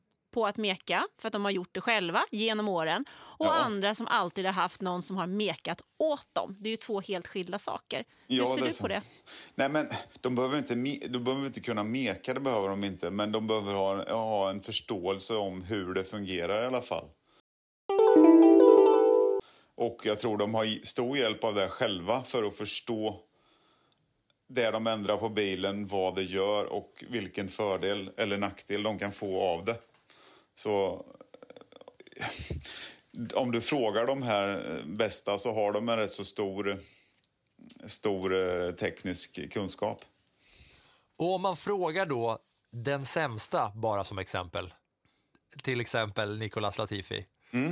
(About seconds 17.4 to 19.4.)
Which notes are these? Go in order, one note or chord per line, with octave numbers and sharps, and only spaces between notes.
G4
A4
B4
D#4
E4
G4
B4
A4
G4
A4
B4